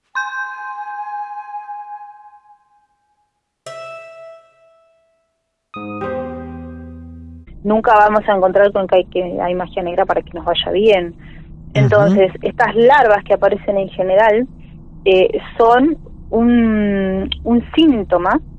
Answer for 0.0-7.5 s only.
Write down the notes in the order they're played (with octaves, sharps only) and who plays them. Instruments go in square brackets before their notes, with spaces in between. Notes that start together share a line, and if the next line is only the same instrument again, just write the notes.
[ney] G#5 [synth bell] C6 G6
[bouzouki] E5
[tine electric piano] G#2 D#6
[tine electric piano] E2 [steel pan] G4 C5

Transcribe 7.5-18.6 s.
Nunca vamos a encontrar con que hay, que hay magia negra para que nos vaya bien. Entonces, estas larvas que aparecen en general eh, son un, un síntoma